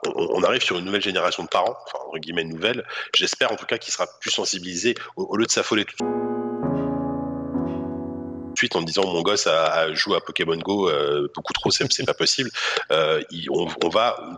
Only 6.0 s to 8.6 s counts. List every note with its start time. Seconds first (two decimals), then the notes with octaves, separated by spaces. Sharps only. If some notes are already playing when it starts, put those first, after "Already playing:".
Already playing: A#2 G#3 B3 G#4
6.62 E2 C#3 E3 G#3 B3
7.54 F#2 E3 B3